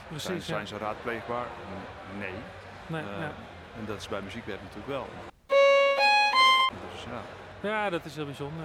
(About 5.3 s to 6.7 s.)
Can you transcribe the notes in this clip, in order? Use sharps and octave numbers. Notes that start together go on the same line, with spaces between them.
C#5
G#5
C6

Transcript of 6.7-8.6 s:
Dus ja. Ja, dat is heel bijzonder.